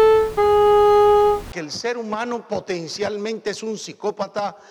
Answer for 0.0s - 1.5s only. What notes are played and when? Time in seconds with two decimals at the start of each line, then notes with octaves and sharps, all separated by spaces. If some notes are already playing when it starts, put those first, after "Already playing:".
Already playing: A4
0.38 G#4